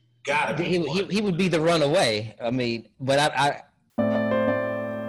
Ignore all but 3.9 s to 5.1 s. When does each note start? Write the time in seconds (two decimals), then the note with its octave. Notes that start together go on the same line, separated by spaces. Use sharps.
3.98 A2 A3 C4 D5
4.15 D5
4.31 C5
4.47 A2 A3 C4 D5